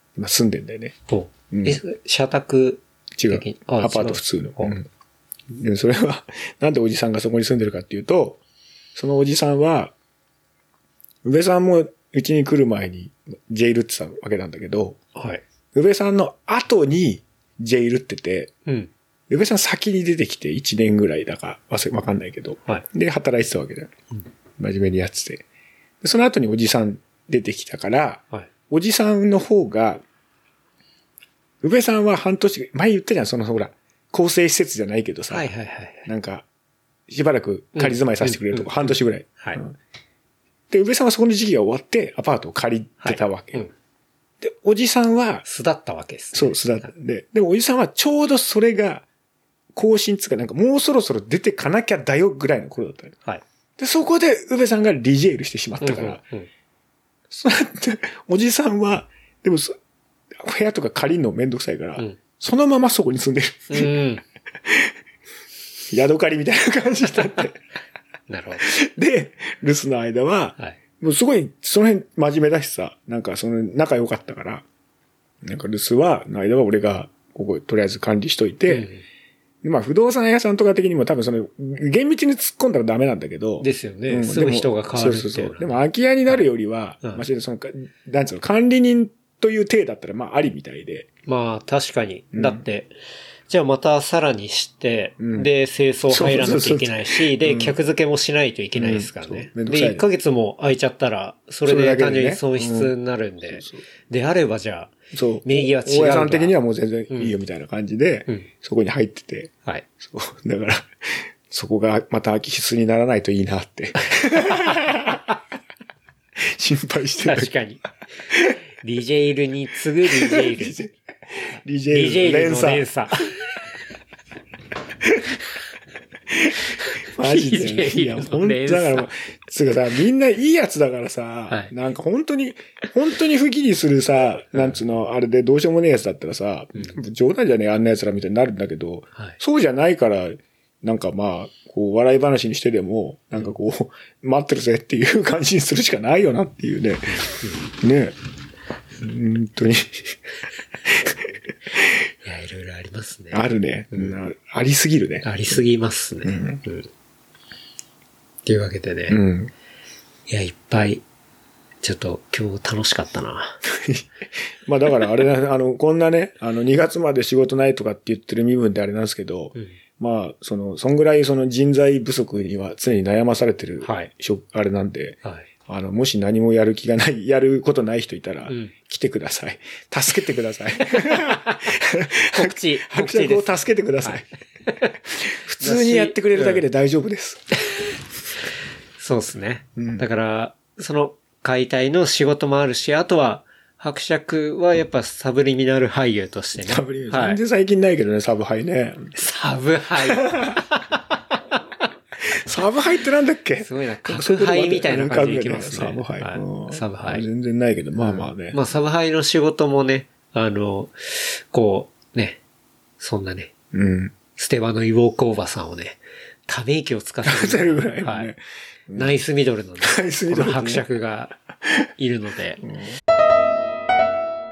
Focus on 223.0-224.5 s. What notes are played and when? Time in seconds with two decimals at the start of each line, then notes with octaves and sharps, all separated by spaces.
223.08 E5
223.19 D#5
223.30 E5
223.89 F#5
223.99 E5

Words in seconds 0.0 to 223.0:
今住んでんだよね。おうんえ、社宅違うアパート普通の。あうんでもそれは、なんでおじさんがそこに住んでるかっていうと、そのおじさんは、宇部さんもうちに来る前にジェイルってたわけなんだけど、はい。宇部さんの後にジェイルってて、うん。宇部さん先に出てきて1年ぐらいだか忘れわかんないけど、はい。で、働いてたわけだよ。真面目にやってて。でその後におじさん出てきたから、はい。おじさんの方が、宇部さんは半年、前言ったじゃん、そのほら、構成施設じゃないけどさ、はいはいはい。なんか、しばらく仮住まいさせてくれるとこ、うん半年ぐらい。はいうんで、宇部さんはそこの時期が終わって、アパートを借りてたわけ。うん。で、おじさんは、巣立ったわけです、ね。そう、巣立ったんで、でもおじさんはちょうどそれが、更新つか、なんかもうそろそろ出てかなきゃだよぐらいの頃だったのはい。で、そこで、宇部さんがリジェールしてしまったから、うんうんそうやって、おじさんは、でもそ、部屋とか借りるのめんどくさいから、うんそのままそこに住んでる。うん。宿借りみたいな感じだって。なるほで、留守の間は、ど。はい。もうすごい、その辺真面目だしさ、なんかその仲良かったから、なんか留守は、の間は俺が、ここ、とりあえず管理しといて、でまあ不動産屋さんとか的にも多分その、厳密に突っ込んだらダメなんだけど、ですよね。うんすぐ人が変わるそうそうそう。でも空き家になるよりは、うん。まあ、その、かなんつうの、管理人という体だったら、まあ、ありみたいで。まあ、確かに。うん。だって、じゃあまたさらにして、うん。で、清掃入らなきゃいけないし、で、うん。客付けもしないといけないですからね。うん。で、ね。1ヶ月も空いちゃったら、それで単純に損失になるんで、であればじゃそう。名義は違う大家さん的にはもう全然いいよみたいな感じで、うんそこに入ってて、あ、はい。そう。だから、そこがまた空き室にならないといいなって。心配してる。確かに。DJ イルに次ぐ DJ イル。DJ DJ イルの連鎖連。鎖。マジで。いや、本当連鎖。だからもう、つうかさ、みんないいやつだからさ、はい。なんか本当に、本当に不義にするさ、なんつうの、あれでどうしようもねえやつだったらさ、冗談じゃねえ、あんなやつらみたいになるんだけど、はい。そうじゃないから、なんかまあ、こう、笑い話にしてでも、なんかこう、待ってるぜっていう感じにするしかないよなっていうね。ね本当に、いや、いろいろありますね。あるね。うんありすぎるね。ありすぎますね。うん。っていうわけでね、うん。いや、いっぱい、ちょっと今日楽しかったな。まあだからあれだ、 あの、こんなね、あの、2月まで仕事ないとかって言ってる身分であれなんですけど、うん まあ、その、そんぐらいその人材不足には常に悩まされてる、はいあれなんで、はい。あの、もし何もやる気がない、 やることない人いたら、うん来てください。助けてください。告知、 伯。爵を助けてください。普通にやってくれるだけで大丈夫です。そうですね。うんだから、その解体の仕事もあるし、あとは、伯爵はやっぱサブリミナル俳優としてね。サブリはい全然最近ないけどね、サブハイね。サブ俳サブハイってなんだっけ？すごいな、角杯みたいな感じでいきますね。サブハイ。サブハイ。全然ないけど、まあまあね。まあ、サブハイの仕事もね、あの、こう、ね、そんなね、うん。ステバのイウォークバーさんをね、ため息をつかせせる ぐらいはい。ナイスミドルのね、ナイスミドルねこの伯爵がいるので、